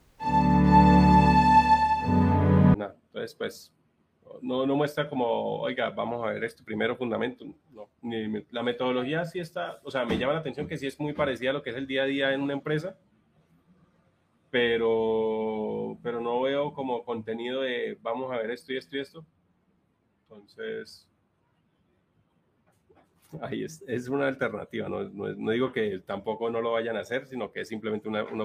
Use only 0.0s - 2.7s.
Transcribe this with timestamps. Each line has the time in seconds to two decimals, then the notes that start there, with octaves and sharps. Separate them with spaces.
0.22 D2 D3 F#3 B3 A5
0.67 A5
2.00 F#2 D3 G#3 B3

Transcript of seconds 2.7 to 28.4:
nada. Entonces, pues, no, no muestra como, oiga, vamos a ver esto primero fundamento. No, la metodología sí está, o sea, me llama la atención que sí es muy parecida a lo que es el día a día en una empresa, pero, pero no veo como contenido de vamos a ver esto y esto y esto. Entonces, ahí es, es una alternativa, no, no, digo que tampoco no lo vayan a hacer, sino que es simplemente una, una